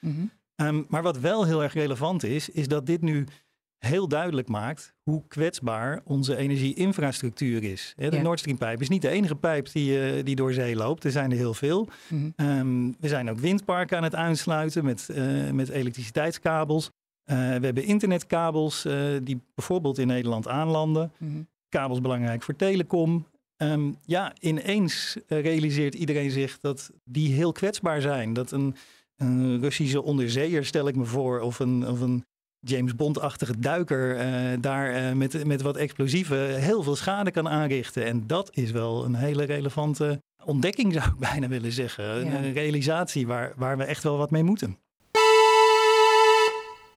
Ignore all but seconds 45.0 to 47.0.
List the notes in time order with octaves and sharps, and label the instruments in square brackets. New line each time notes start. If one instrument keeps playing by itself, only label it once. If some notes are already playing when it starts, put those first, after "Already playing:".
[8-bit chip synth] A4 A5 B5